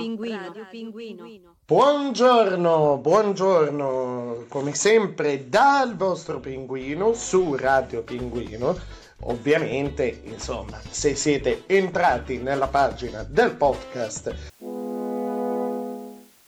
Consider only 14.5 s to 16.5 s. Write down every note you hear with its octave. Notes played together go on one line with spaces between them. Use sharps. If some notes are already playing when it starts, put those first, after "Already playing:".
G#3 B3 F4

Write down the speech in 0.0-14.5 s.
Radio Pinguino. Buongiorno, buongiorno, come sempre dal vostro pinguino su Radio Pinguino. Ovviamente, insomma, se siete entrati nella pagina del podcast